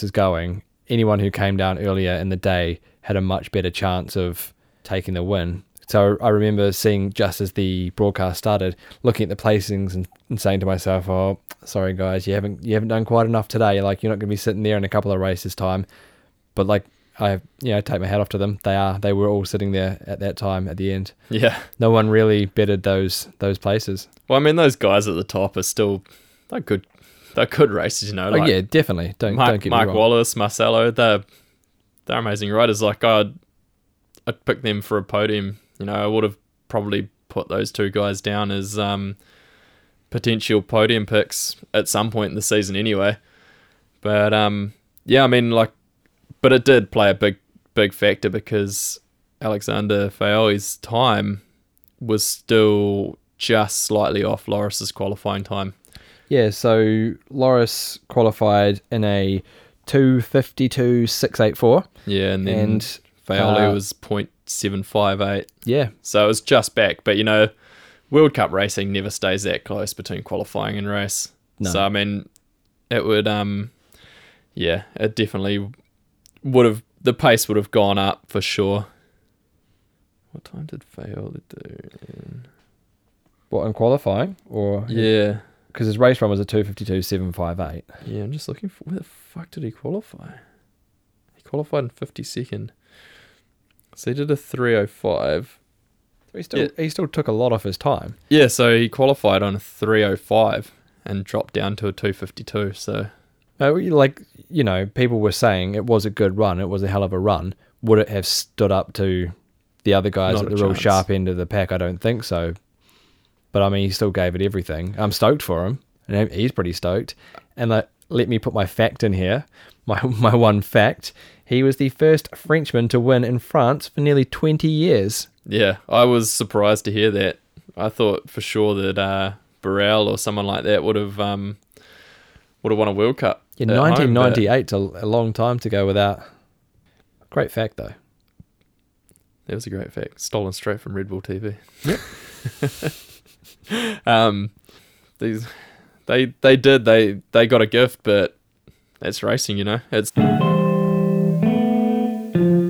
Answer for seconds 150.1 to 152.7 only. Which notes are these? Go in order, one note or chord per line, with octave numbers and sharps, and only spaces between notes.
B1 D3 A3 G#4 E5 F#5
E3 G3 C5 C6
A3 B3
F3